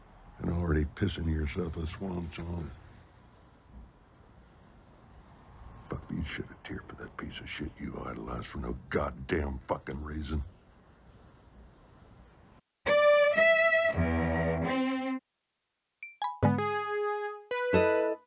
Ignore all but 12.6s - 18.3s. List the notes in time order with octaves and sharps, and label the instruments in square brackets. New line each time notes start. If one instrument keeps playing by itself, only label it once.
[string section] D5
E5
E2
C4
[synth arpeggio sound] D7
G#5 B5
[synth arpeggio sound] G#2 D3 G#3 [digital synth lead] B3
[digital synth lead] G#4
B4
[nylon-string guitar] E4 A4 D#5